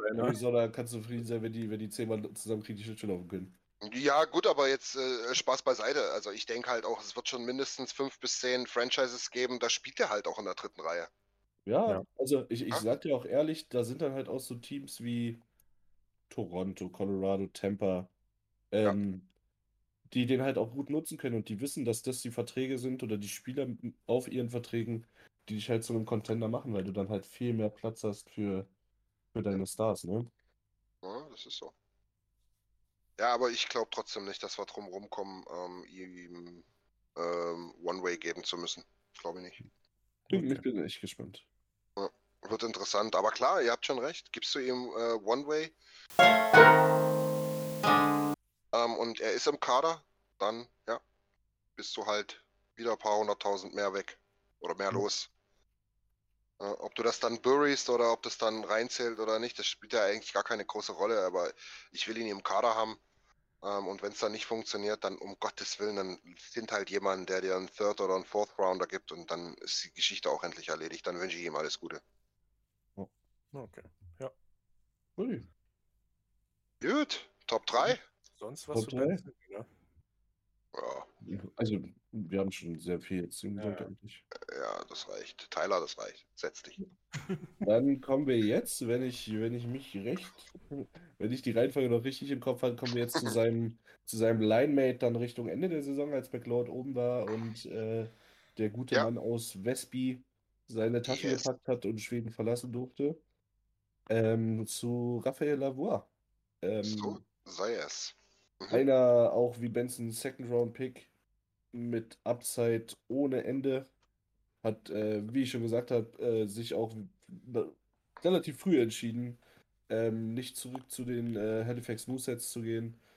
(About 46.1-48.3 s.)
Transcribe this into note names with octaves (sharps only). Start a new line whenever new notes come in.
A3 C#5 F5
D#3 A3 C4 A#4 F#5
D3 G#3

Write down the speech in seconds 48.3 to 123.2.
ähm, und er ist im Kader, dann ja, bist du halt wieder ein paar hunderttausend mehr weg oder mehr los. Äh, ob du das dann buryst oder ob das dann reinzählt oder nicht, das spielt ja eigentlich gar keine große Rolle, aber ich will ihn im Kader haben. Ähm, und wenn es dann nicht funktioniert, dann um Gottes Willen, dann sind halt jemand, der dir einen Third oder einen Fourth Rounder gibt und dann ist die Geschichte auch endlich erledigt. Dann wünsche ich ihm alles Gute. Okay. Ui. Gut, Top 3? Sonst was zu oder? Ja, Also, wir haben schon sehr viel jetzt gesagt Ja. eigentlich. ja, das reicht. Tyler, das reicht. Setz dich. Dann kommen wir jetzt, wenn ich, wenn ich mich recht, wenn ich die Reihenfolge noch richtig im Kopf habe, kommen wir jetzt zu seinem, zu seinem Line-Mate dann Richtung Ende der Saison, als McLeod oben war und äh, der gute Ja. Mann aus Westby seine Tasche Yes. gepackt hat und Schweden verlassen durfte. Ähm, zu Raphael Lavoie. Ähm, So, sei es. Einer auch wie Benson Second-Round-Pick mit Upside ohne Ende. Hat, äh, wie ich schon gesagt habe, äh, sich auch relativ früh entschieden, ähm, nicht zurück zu den äh, Halifax Mooseheads zu gehen,